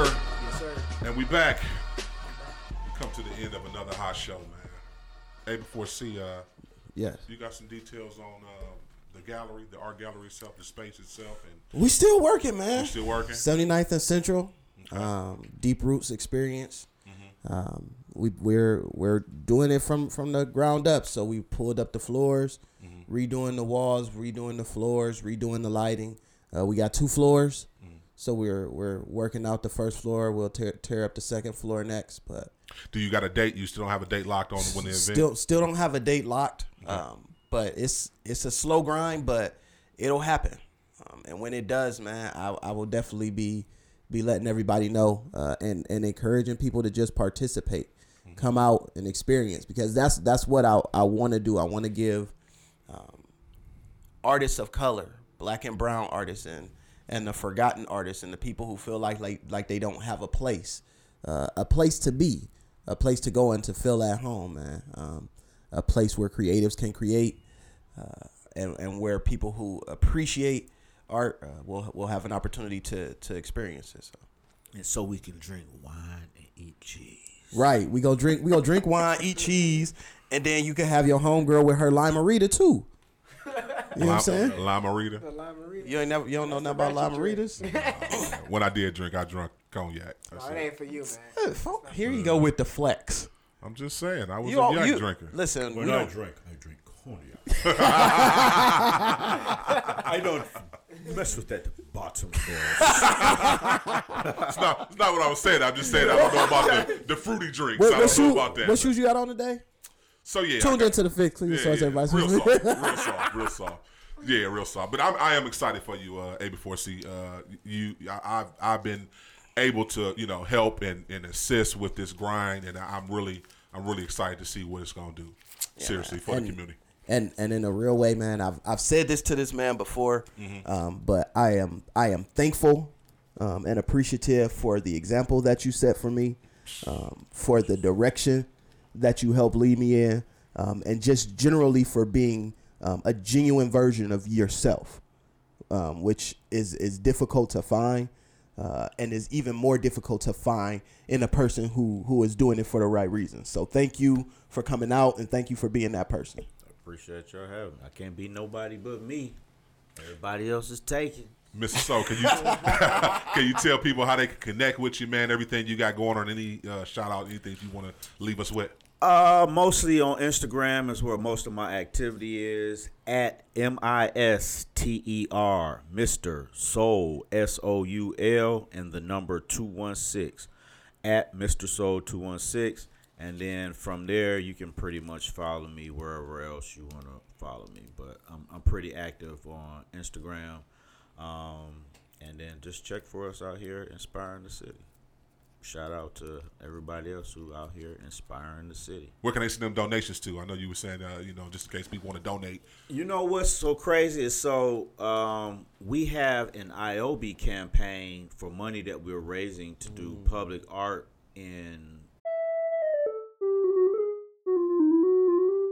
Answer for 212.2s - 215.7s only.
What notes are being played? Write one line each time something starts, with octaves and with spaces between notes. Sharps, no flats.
E5
E5
D#5
D5
A4
G4
F#4
G4
F#4
G4
A4
G#4
F#4
F4
F4
D#4
E4
F#4
F4
F#4
G4